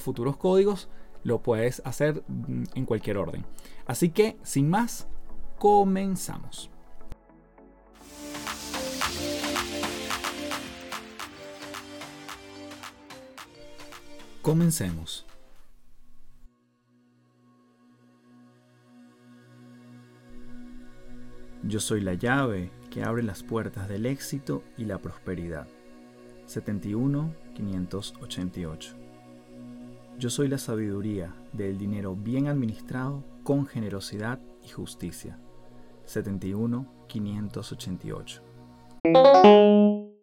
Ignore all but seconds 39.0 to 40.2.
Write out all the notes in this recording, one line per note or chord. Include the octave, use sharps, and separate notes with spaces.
E3
C4
C#4
F#4
G#3